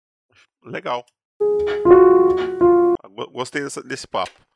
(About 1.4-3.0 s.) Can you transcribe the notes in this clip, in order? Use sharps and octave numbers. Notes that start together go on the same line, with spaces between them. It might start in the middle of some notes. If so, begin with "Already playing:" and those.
Already playing: G#4
F4
F#4
F4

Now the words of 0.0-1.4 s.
Legal.